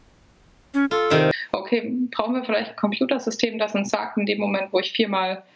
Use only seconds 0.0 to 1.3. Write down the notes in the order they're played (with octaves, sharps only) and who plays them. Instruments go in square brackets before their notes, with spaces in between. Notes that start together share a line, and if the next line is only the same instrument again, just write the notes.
[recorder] C#4
[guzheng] F4 [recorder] A4
[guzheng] C3 D#3 D5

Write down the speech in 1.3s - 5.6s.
okay, brauchen wir vielleicht ein Computersystem, das uns sagt, in dem Moment, wo ich viermal